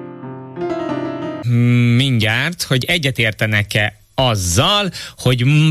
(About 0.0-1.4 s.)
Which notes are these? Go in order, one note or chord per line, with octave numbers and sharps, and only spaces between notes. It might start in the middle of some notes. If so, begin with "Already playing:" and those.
Already playing: C3 F3 D4
C3
F3 F4
E4
D#4
C3 D4
E4
F3 D#4